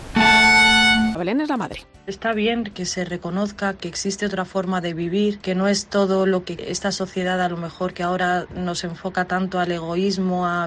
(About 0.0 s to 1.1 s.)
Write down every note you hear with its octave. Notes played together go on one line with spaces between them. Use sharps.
A3 F#5 A5